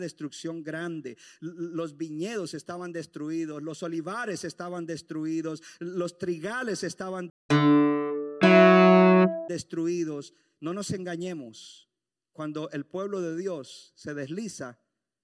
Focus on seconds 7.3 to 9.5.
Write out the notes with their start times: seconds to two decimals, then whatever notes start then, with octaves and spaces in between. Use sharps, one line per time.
7.50 D3
8.43 F#3 E4